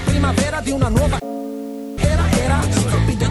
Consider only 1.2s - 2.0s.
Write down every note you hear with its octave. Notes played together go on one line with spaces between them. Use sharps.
A3 C#4 A4 C#5 F5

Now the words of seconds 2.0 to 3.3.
era, era. Stupido,